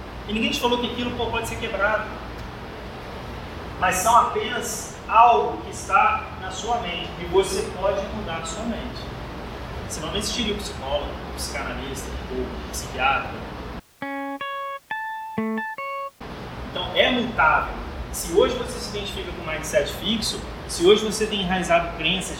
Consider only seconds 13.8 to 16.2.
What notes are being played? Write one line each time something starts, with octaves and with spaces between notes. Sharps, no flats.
C#4
C#5
A5
A3
A5
C#5